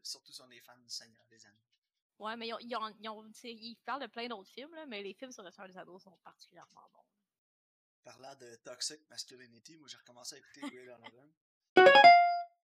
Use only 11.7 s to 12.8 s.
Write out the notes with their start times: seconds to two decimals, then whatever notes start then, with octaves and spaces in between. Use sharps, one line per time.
11.77 F#4
11.86 C#5
11.95 G#5
12.04 F5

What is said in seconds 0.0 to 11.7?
Surtout si on est fan du Seigneur des Anneaux. Ouais, mais ils, ont, ils, ont, ils, ont, ils parlent de plein d'autres films, là, mais les films sur le Seigneur des Anneaux sont particulièrement bons. Parlant de Toxic Masculinity, moi j'ai recommencé à écouter Grey Donovan.